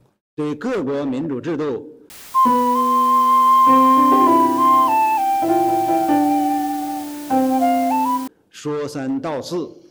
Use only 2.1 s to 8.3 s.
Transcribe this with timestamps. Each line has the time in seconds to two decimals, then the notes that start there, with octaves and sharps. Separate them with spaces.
2.34 C6
2.45 B3 B5
2.75 C6
3.66 C4
3.96 D4
4.12 G4
4.19 F4
4.26 E4 B5
4.58 C6
4.88 A5
5.18 G5
5.42 E4
5.48 F4 G5
5.68 E4
5.88 E4
6.08 D4
7.30 C4 G5
7.49 G5
7.61 F5
7.91 A5
8.05 B5